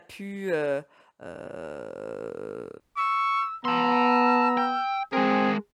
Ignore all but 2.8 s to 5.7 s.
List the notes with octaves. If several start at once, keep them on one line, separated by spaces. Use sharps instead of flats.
C#6 E6
B3 A5 A#5 C6 E6
G5
G#3 C4 G#4 A#4